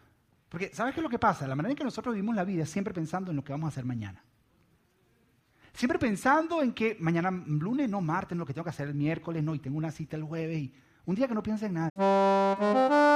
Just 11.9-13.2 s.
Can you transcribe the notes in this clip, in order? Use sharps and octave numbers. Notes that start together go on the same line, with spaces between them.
G3
G#3
C4
D4